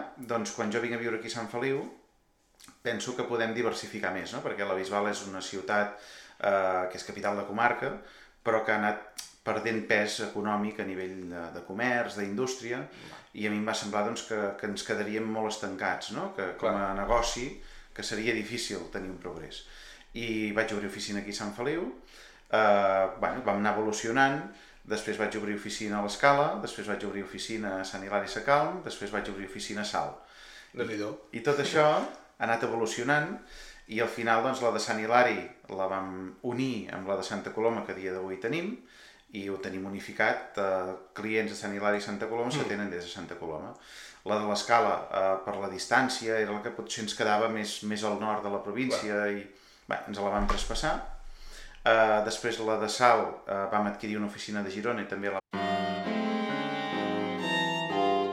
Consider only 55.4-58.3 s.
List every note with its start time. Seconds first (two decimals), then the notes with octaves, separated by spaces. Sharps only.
55.53 G2 F#3 D#5 F5
56.04 G#3 A3 C4 E4 G5
56.49 D3 C#4 F#6
56.93 G#2 F#3 C4 D#4
57.40 E3 A5 A#5
57.90 G2 F4 G#4 G5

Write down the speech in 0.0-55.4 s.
doncs, quan jo vinc a viure aquí a Sant Feliu, penso que podem diversificar més, no? perquè la Bisbal és una ciutat eh, que és capital de comarca, però que ha anat perdent pes econòmic a nivell de, de comerç, d'indústria, i a mi em va semblar doncs, que, que ens quedaríem molt estancats, no? que com a negoci que seria difícil tenir un progrés. I vaig obrir oficina aquí a Sant Feliu, eh, bueno, vam anar evolucionant, després vaig obrir oficina a l'Escala, després vaig obrir oficina a Sant Hilari Sacalm, després vaig obrir oficina a Sal. I, I tot això ha anat evolucionant i al final doncs, la de Sant Hilari la vam unir amb la de Santa Coloma que dia d'avui tenim i ho tenim unificat, eh, clients de Sant Hilari i Santa Coloma mm. s'atenen des de Santa Coloma. La de l'Escala, eh, per la distància, era la que potser ens quedava més, més al nord de la província Clar. i bé, ens la vam traspassar Uh, després la de Sal uh, vam adquirir una oficina de Girona i també la